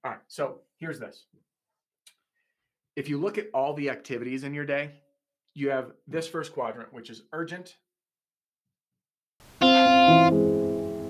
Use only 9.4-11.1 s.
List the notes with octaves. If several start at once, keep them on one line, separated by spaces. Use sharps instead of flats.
C4 F4
C4
E3
G#3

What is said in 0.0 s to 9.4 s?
All right. So here's this. If you look at all the activities in your day, you have this first quadrant, which is urgent